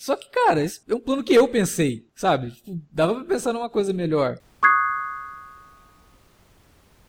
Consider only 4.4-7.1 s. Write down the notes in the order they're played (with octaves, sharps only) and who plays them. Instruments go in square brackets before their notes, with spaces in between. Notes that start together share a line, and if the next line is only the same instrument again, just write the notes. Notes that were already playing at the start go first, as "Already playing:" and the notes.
[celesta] C#6 D#6 F#6 G#6 C7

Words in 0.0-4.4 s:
Só que, cara, esse é um plano que eu pensei, sabe? Tipo, dava pra pensar numa coisa melhor.